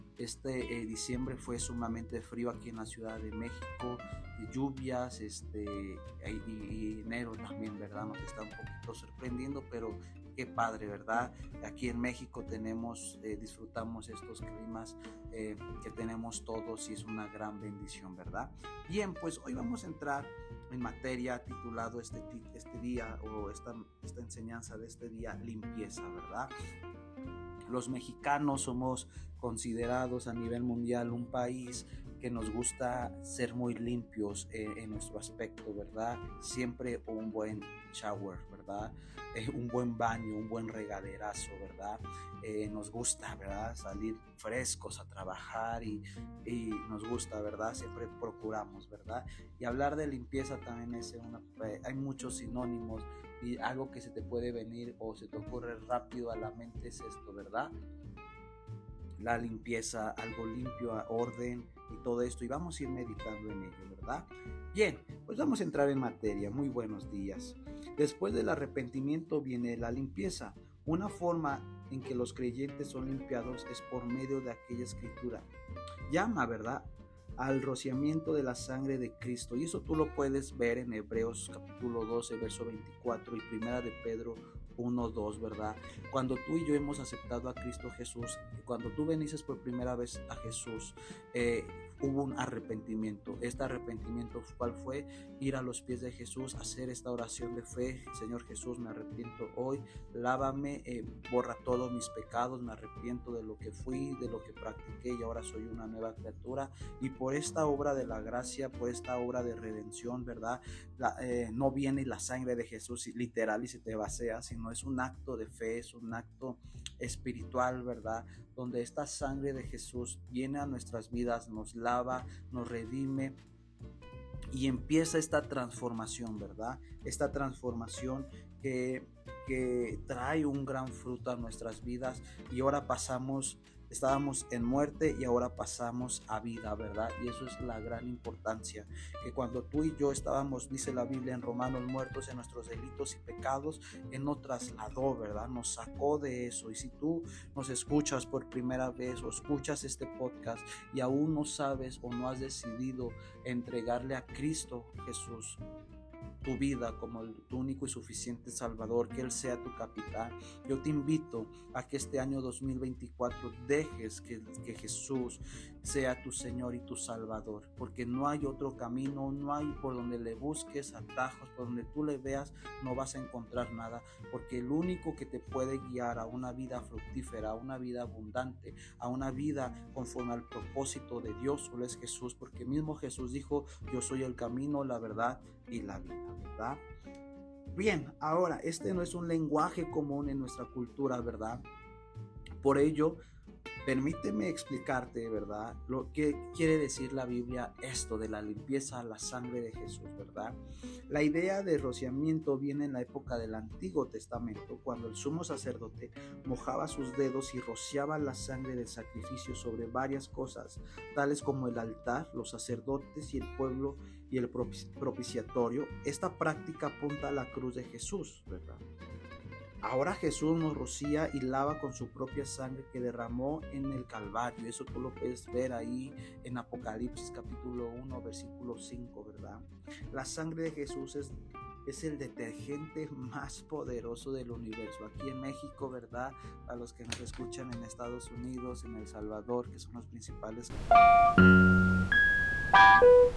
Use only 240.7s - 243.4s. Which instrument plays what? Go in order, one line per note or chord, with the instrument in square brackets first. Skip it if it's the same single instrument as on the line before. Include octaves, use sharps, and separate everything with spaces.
[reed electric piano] F5 D6
F#2 F6
G#6
G5 B5 D6 G6 G#6
B4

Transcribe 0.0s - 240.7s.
Este eh, diciembre fue sumamente frío aquí en la Ciudad de México, lluvias, este, y, enero también, ¿verdad? Nos está un poquito sorprendiendo, pero qué padre, ¿verdad? Aquí en México tenemos, eh, disfrutamos estos climas eh, que tenemos todos y es una gran bendición, ¿verdad? Bien, pues hoy vamos a entrar en materia titulado este, este día o esta, esta enseñanza de este día, limpieza, ¿verdad? Los mexicanos somos considerados a nivel mundial un país nos gusta ser muy limpios eh, en nuestro aspecto, ¿verdad? Siempre un buen shower, ¿verdad? Eh, un buen baño, un buen regaderazo, ¿verdad? Eh, nos gusta, ¿verdad? Salir frescos a trabajar y, y, nos gusta, ¿verdad? Siempre procuramos, ¿verdad? Y hablar de limpieza también es una... hay muchos sinónimos y algo que se te puede venir o se te ocurre rápido a la mente es esto, ¿verdad? La limpieza, algo limpio, orden y todo esto. Y vamos a ir meditando en ello, ¿verdad? Bien, pues vamos a entrar en materia. Muy buenos días. Después del arrepentimiento viene la limpieza. Una forma en que los creyentes son limpiados es por medio de aquella escritura. Llama, ¿verdad? al rociamiento de la sangre de Cristo. Y eso tú lo puedes ver en Hebreos capítulo 12, verso 24 y primera de Pedro 1, 2, ¿verdad? Cuando tú y yo hemos aceptado a Cristo Jesús, cuando tú bendices por primera vez a Jesús, eh, hubo un arrepentimiento. Este arrepentimiento, ¿cuál fue? Ir a los pies de Jesús, hacer esta oración de fe. Señor Jesús, me arrepiento hoy, lávame, eh, borra todos mis pecados, me arrepiento de lo que fui, de lo que practiqué y ahora soy una nueva criatura. Y por esta obra de la gracia, por esta obra de redención, ¿verdad? Eh, no viene la sangre de Jesús literal y se te vacía, sino es un acto de fe, es un acto espiritual, ¿verdad? Donde esta sangre de Jesús viene a nuestras vidas, nos lava, nos redime y empieza esta transformación, ¿verdad? Esta transformación que, que trae un gran fruto a nuestras vidas y ahora pasamos estábamos en muerte y ahora pasamos a vida, ¿verdad? Y eso es la gran importancia, que cuando tú y yo estábamos, dice la Biblia en Romanos, muertos en nuestros delitos y pecados, Él nos trasladó, ¿verdad? Nos sacó de eso. Y si tú nos escuchas por primera vez o escuchas este podcast y aún no sabes o no has decidido entregarle a Cristo Jesús, tu vida como tu único y suficiente Salvador, que Él sea tu capitán. Yo te invito a que este año 2024 dejes que, que Jesús sea tu Señor y tu Salvador, porque no hay otro camino, no hay por donde le busques atajos, por donde tú le veas, no vas a encontrar nada, porque el único que te puede guiar a una vida fructífera, a una vida abundante, a una vida conforme al propósito de Dios, solo es Jesús, porque mismo Jesús dijo, yo soy el camino, la verdad y la vida. Bien, ahora, este no es un lenguaje común en nuestra cultura, ¿verdad? Por ello, Permíteme explicarte, ¿verdad? Lo que quiere decir la Biblia esto de la limpieza a la sangre de Jesús, ¿verdad? La idea de rociamiento viene en la época del Antiguo Testamento, cuando el sumo sacerdote mojaba sus dedos y rociaba la sangre del sacrificio sobre varias cosas, tales como el altar, los sacerdotes y el pueblo y el propiciatorio. Esta práctica apunta a la cruz de Jesús, ¿verdad? Ahora Jesús nos rocía y lava con su propia sangre que derramó en el Calvario. Eso tú lo puedes ver ahí en Apocalipsis capítulo 1, versículo 5, ¿verdad? La sangre de Jesús es, es el detergente más poderoso del universo. Aquí en México, ¿verdad? A los que nos escuchan en Estados Unidos, en El Salvador, que son los principales